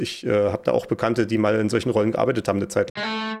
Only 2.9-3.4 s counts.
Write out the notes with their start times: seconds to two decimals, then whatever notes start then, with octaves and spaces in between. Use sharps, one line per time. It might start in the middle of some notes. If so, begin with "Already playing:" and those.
2.97 G#3
3.03 A3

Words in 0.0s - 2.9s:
Ich äh, habe da auch Bekannte, die mal in solchen Rollen gearbeitet haben eine Zeit